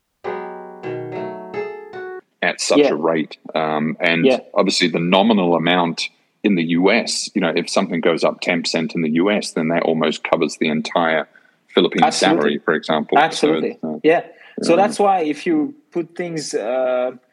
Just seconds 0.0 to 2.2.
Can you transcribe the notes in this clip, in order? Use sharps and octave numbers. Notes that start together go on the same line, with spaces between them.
F#3 G#3 B3 G4
B2 D#3
F#3 A3
G#4 A4
F#4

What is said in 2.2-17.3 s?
at such yeah. a rate, um, and obviously the nominal amount in the US, you know, if something goes up 10% in the US, then that almost covers the entire Philippine Absolutely. salary, for example. Absolutely. So uh, yeah. So that's why if you put things uh,